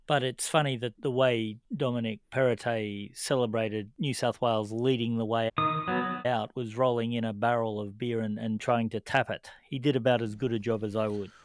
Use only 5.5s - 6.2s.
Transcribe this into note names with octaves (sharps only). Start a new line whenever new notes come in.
D#3 D#6
F#3 B3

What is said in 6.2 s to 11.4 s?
out was rolling in a barrel of beer and, and trying to tap it. He did about as good a job as I would.